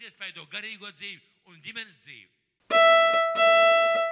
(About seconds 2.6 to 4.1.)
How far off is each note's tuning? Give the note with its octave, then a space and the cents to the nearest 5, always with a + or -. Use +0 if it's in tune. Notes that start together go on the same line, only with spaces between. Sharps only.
E5 +5
E5 +10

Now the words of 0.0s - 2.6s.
iespaido garīgo dzīvi un ģimenes dzīvi.